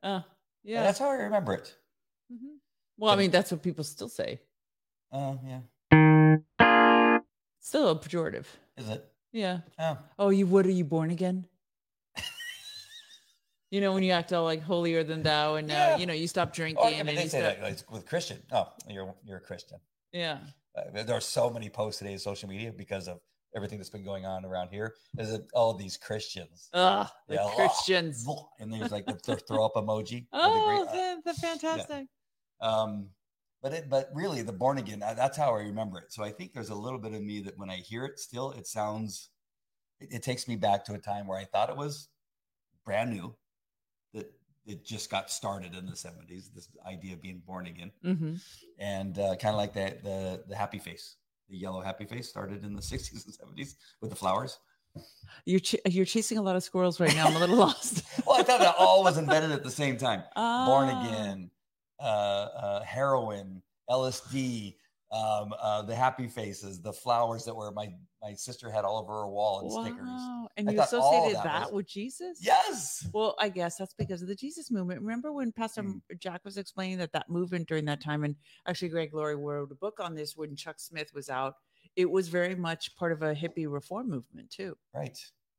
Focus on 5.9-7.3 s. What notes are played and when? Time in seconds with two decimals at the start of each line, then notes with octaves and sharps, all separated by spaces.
5.92 D#3
6.60 A#3 D4 F4 G#4